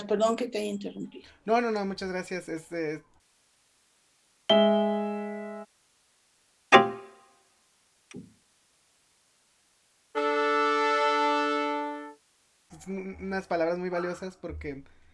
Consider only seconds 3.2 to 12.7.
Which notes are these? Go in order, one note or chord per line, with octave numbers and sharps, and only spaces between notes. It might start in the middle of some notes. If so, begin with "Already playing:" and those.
G#3 E5 G7
C4 F4 G4 C5 D#5 G#5
D4 A4